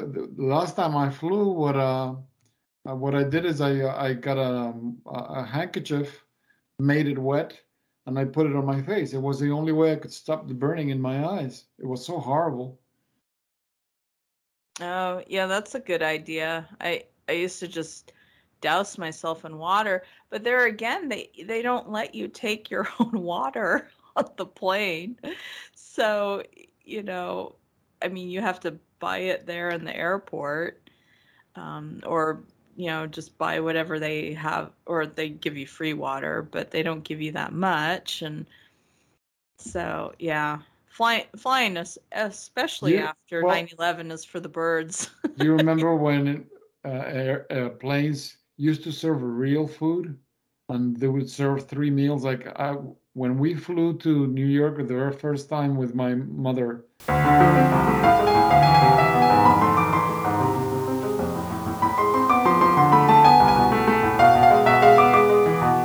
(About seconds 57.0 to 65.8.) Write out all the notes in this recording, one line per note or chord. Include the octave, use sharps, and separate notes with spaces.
D2
D3
F3
C4
C2
A3
A2 F5
G#3
G#5
A2
D2 F5
G#5
E3
G#5
C3
E3 E5
B3
G#5
G#2
F2 B5
A3 C6
E3 D6
E3 C6
A3
G#2
C3
C3
C3
C4
G#3
F2
A2
A2
A2
A2 B5
G#3 C6
C4 C6
B3 D6
F3 C6
F3 C6
D3 C6
A3 B5
A3 A5
B3 G#5
C2
G#5
B2
A3
A3
A2
B2 F5
B2
F5
G#3
B2 E5
G#3 F5
B3 D6
G#3 D6
G#3
E3
B2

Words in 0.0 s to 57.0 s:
The last time I flew, what uh, uh, what I did is I I got a, a handkerchief, made it wet, and I put it on my face. It was the only way I could stop the burning in my eyes. It was so horrible. Oh yeah, that's a good idea. I I used to just douse myself in water. But there again, they they don't let you take your own water on the plane. So, you know, I mean, you have to buy it there in the airport, um, or you know, just buy whatever they have, or they give you free water, but they don't give you that much. And so, yeah, flying, flying, especially you, after well, 9/11, is for the birds. you remember when uh, air, uh, planes used to serve real food and they would serve three meals. Like I, when we flew to new york the very first time with my mother